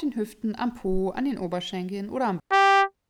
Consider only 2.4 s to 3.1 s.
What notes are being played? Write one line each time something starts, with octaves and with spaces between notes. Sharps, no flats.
G4